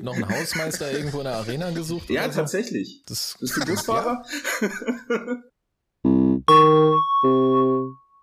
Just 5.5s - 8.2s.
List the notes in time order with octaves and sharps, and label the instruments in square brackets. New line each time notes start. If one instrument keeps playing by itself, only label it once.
[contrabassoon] C2
[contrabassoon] D#3 [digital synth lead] C#6
[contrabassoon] C3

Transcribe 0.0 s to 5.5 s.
Noch, wird noch ein Hausmeister irgendwo in der Arena gesucht? Ja, tatsächlich. Das, Bist du Busfahrer?